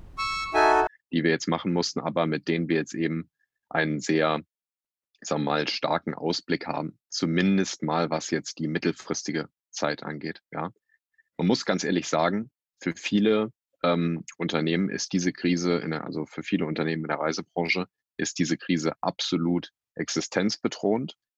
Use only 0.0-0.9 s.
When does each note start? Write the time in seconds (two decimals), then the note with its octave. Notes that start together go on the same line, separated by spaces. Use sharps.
0.18 C#6 E6
0.54 D#4 F#4 A4 E5 G#5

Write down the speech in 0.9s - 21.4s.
die wir jetzt machen mussten, aber mit denen wir jetzt eben einen sehr, sagen wir mal, starken Ausblick haben. Zumindest mal, was jetzt die mittelfristige Zeit angeht. Ja, man muss ganz ehrlich sagen, für viele ähm, Unternehmen ist diese Krise, in der, also für viele Unternehmen in der Reisebranche, ist diese Krise absolut existenzbedrohend.